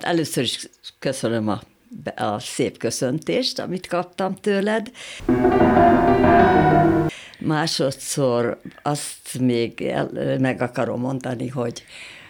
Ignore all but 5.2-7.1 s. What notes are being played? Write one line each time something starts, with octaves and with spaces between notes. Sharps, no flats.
B2
B2 F#4
G4
E2 F#4
E2 F4
B2
B2 G4
E2 F4
G2 F#4
D#3
D#3 F4
E4